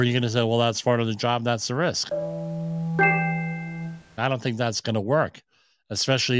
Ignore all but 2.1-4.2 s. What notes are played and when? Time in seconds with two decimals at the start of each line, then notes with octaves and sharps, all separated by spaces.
2.11 E3 D5
2.99 G4 G6 C7 E7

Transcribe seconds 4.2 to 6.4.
I don't think that's going to work, especially